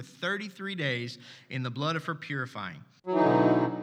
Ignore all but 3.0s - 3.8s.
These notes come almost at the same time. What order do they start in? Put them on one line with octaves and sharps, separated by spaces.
F#3 E3 D#4 D3 B2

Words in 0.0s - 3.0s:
33 days in the blood of her purifying.